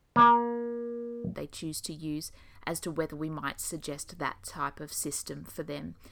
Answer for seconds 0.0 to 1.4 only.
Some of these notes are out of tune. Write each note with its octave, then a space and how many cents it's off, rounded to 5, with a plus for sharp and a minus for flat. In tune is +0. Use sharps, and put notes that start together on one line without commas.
A#3 +25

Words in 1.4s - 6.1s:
they choose to use, as to whether we might suggest that type of system for them